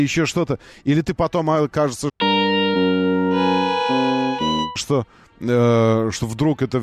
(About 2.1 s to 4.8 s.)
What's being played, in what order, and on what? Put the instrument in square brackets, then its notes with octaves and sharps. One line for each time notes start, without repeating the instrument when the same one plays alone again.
[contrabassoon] G2 [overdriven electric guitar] A#4
[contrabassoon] F#2
[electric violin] B4 G#5
[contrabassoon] C3
[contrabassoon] D#2 [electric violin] B5